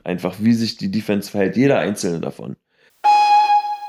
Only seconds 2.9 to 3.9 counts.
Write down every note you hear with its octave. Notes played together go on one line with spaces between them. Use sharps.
G#5